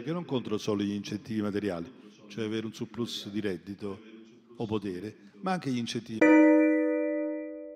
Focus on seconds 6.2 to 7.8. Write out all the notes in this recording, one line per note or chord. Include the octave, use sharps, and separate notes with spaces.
D#4 B4 D5 B6 D7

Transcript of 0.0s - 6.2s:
che non contro solo gli incentivi materiali, cioè avere un surplus di reddito o potere, ma anche gli incentivi